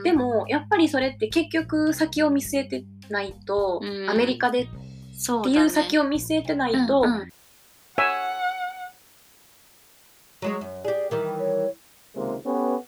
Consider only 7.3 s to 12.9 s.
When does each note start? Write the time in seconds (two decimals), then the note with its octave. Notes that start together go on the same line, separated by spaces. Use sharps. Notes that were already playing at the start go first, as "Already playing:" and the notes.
7.98 C#5 E5 F#5 G#5
10.42 F#3 G#3 C#5
10.61 F#2
10.85 G4 G#4 D5
11.11 D#3 E3 G3 A#4
11.39 C#5
12.16 C#2 C3 D#3 G#3 A#3
12.46 B3 C#4 G4 A4 B4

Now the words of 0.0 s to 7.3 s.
でもやっぱりそれって結局先を見据えてないと、うん。アメリカでっていう先を見据えてないと、